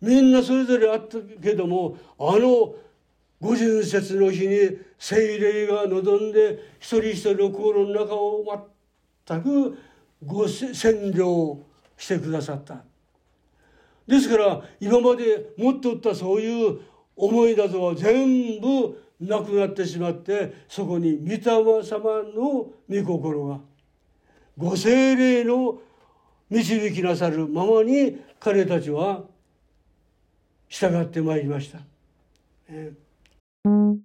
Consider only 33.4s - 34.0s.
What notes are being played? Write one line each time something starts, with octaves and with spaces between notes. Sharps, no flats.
G#3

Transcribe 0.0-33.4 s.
みんなそれぞれあったけども、あの五十節の日に精霊が望んで一人一人の心の中を全くご占領してくださった。ですから今まで持っておったそういう思いなどは全部なくなってしまってそこに御霊様の御心がご精霊の導きなさるままに彼たちは従ってまいりました。